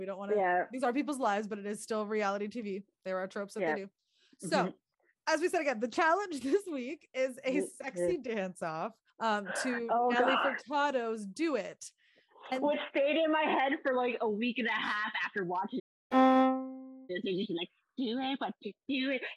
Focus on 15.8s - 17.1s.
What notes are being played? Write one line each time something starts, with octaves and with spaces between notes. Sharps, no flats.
C4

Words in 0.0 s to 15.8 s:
We don't want to Yeah. these are people's lives, but it is still reality TV. There are tropes that Yeah. they do. So, Mhm. as we said again, the challenge this week is a sexy dance off um, to Oh, Nelly. Furtado's "Do It." And Which stayed in my head for like a week and a half after watching